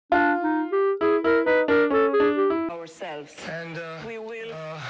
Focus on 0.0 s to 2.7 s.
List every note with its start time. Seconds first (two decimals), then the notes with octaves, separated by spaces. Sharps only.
0.12 D4 F4
0.42 D#4
0.72 G4
1.01 E4 G#4
1.24 E4 A#4
1.46 D#4 B4
1.68 D4 A#4
1.90 C#4 A4
2.13 G#4
2.20 D4
2.35 G4
2.50 E4